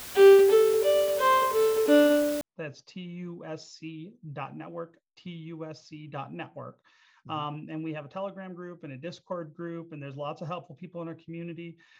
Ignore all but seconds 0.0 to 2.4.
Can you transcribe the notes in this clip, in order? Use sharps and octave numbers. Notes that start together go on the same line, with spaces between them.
G4
A4
D5
C5
A4
D4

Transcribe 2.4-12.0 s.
That's tusc.network, tusc.network. Mm-hmm. Um, and we have a Telegram group and a Discord group, and there's lots of helpful people in our community.